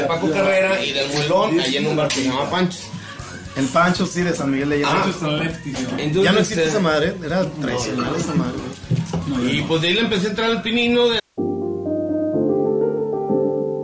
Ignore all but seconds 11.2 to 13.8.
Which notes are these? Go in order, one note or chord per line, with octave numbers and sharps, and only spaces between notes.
G2 F3 A#3 G4
F4
D#4
D#4
D3 A3 C4 F4
G4
A4
A#4
A4
G4
D3 G3 C4 A4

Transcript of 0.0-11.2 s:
Paco Carrera y del Muelón, ahí en un bar que se llama Panchos. El Pancho, sí, de San Miguel de Ah. Allende. Entonces, Ya no existe esa madre, era tradicional esa madre. Y pues de ahí le empecé a entrar al pinino de